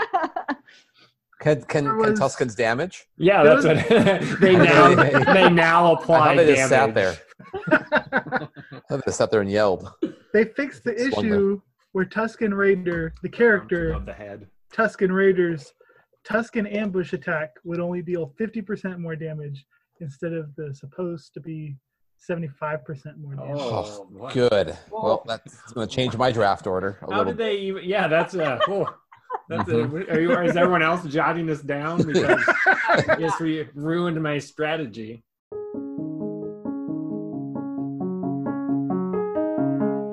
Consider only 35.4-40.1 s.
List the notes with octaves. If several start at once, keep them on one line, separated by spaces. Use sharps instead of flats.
G#4
C#4
D#3
G#3
G#4
C#4
D#3
G#3
C#3
C#4
C#3
F#3
C#3
C#4
C#3
F#3
G#4
D#4
C#3
G#3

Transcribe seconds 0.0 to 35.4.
Can can, There can Tuskens damage? Yeah, There that's what they now they now apply. I thought they just sat there. I thought they sat there and yelled. They fixed the Just wonder. issue where Tusken Raider, the character of the head. Tusken Raiders, Tusken ambush attack would only deal 50% more damage instead of the supposed to be 75% more damage. Oh. Good. Well- Well, that's going to change my draft order a How little. did they even? Yeah, that's uh. oh, that's Mhm. a, are you, is everyone else jotting this down because just re- ruined my strategy?